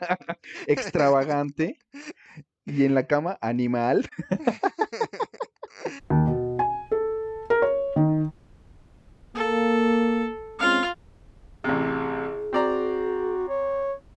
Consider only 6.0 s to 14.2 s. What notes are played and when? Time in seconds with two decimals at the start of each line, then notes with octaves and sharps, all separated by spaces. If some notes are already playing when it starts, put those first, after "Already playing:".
6.10 D#2
6.27 B2
6.59 G#5
6.92 A4
7.50 A#4
7.62 C#5
7.96 D#3
9.35 A#3 A4
10.59 G#3 C4 C#4 F4 F5
11.64 A1 C3 G#4
12.53 C4 F#4 D5 A#5
13.49 C#5